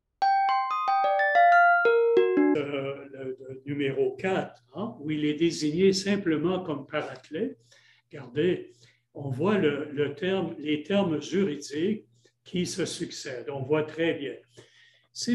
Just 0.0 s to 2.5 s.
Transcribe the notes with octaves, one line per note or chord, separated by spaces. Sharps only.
G5
C6
D#6
G5
D5
A6
F5
F6
A#4
F#4
D4